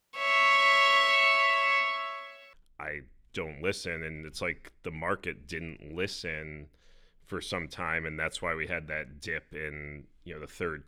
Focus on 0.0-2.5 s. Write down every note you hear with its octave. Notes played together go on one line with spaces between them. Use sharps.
C#5 E5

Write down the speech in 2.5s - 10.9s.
I don't listen. And it's like the market didn't listen for some time, and that's why we had that dip in you know the third